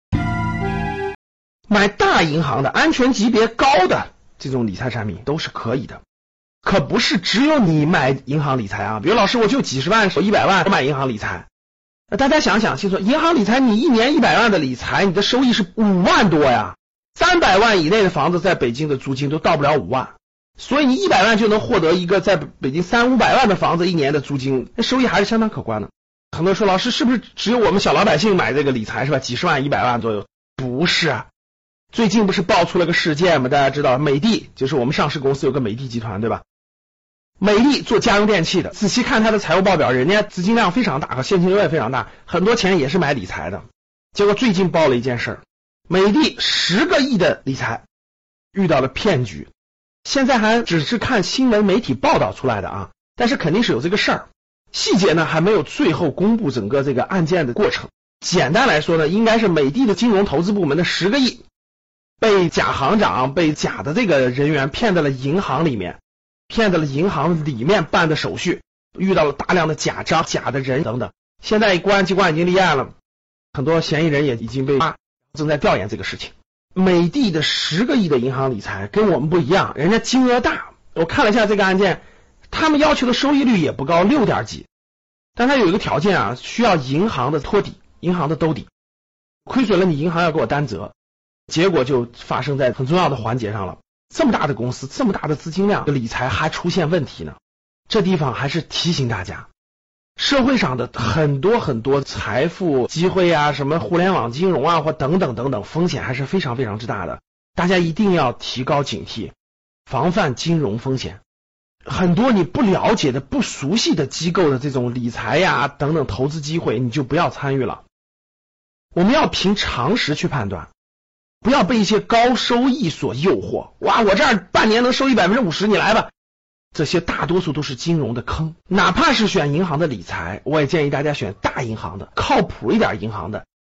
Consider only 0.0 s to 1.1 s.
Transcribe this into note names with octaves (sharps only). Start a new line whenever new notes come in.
E1 A2 D4 F5 B5
G4 G#5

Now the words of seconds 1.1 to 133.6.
买大银行的安全级别高的这种理财产品都是可以的，可不是只有你买银行理财啊。比如老师，我就几十万、我一百万我买银行理财。大家想想清楚，银行理财你一年一百万的理财，你的收益是五万多呀。三百万以内的房子在北京的租金都到不了五万，所以你一百万就能获得一个在北京三五百万的房子一年的租金，那收益还是相当可观的。很多人说，老师是不是只有我们小老百姓买这个理财是吧？几十万、一百万左右？不是。最近不是爆出了个事件吗？大家知道，美的就是我们上市公司有个美的集团，对吧？美的做家用电器的，仔细看它的财务报表，人家资金量非常大，和现金流也非常大，很多钱也是买理财的。结果最近爆了一件事，美的十个亿的理财遇到了骗局，现在还只是看新闻媒体报道出来的啊，但是肯定是有这个事儿，细节呢还没有最后公布整个这个案件的过程。简单来说呢，应该是美的的金融投资部门的十个亿。被假行长、被假的这个人员骗在了银行里面，骗在了银行里面办的手续，遇到了大量的假章、假的人等等。现在公安机关已经立案了，很多嫌疑人也已经被抓，正在调研这个事情。美的的十个亿的银行理财跟我们不一样，人家金额大。我看了一下这个案件，他们要求的收益率也不高，六点几，但他有一个条件啊，需要银行的托底，银行的兜底，亏损了你银行要给我担责。结果就发生在很重要的环节上了。这么大的公司，这么大的资金量，理财还出现问题呢？这地方还是提醒大家，社会上的很多很多财富机会啊，什么互联网金融啊，或等等等等，风险还是非常非常之大的。大家一定要提高警惕，防范金融风险。很多你不了解的、不熟悉的机构的这种理财呀等等投资机会，你就不要参与了。我们要凭常识去判断，不要被一些高收益所诱惑。哇，我这儿半年能收益百分之五十，你来吧。这些大多数都是金融的坑。哪怕是选银行的理财，我也建议大家选大银行的、靠谱一点银行的、